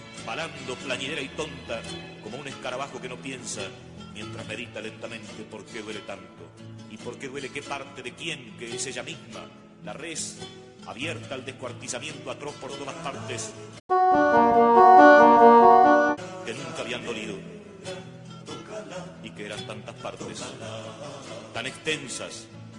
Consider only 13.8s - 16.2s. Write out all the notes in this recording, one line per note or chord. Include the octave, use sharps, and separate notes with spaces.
F#4
D4
A#3
A#3
F#4
D4
A#3
A#3
F#4
D4